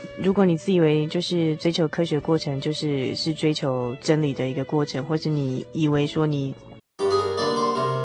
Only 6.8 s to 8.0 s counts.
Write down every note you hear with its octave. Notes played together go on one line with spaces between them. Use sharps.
G2 G4
G#4
A#4
D3 G3 A#3 D5
C5
C3 A#4